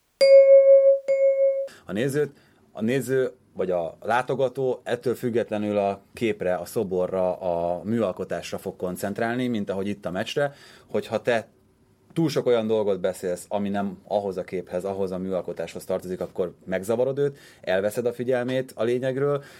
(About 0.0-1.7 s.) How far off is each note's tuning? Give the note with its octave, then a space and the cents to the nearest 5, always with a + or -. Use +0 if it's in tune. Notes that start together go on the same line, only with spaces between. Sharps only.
C#5 -25
C#5 -30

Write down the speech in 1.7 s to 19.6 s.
a nézőt. A néző vagy a látogató ettől függetlenül a képre, a szoborra, a műalkotásra fog koncentrálni, mint ahogy itt a meccsre, hogyha te túl sok olyan dolgot beszélsz, ami nem ahhoz a képhez, ahhoz a műalkotáshoz tartozik, akkor megzavarod őt, elveszed a figyelmét a lényegről,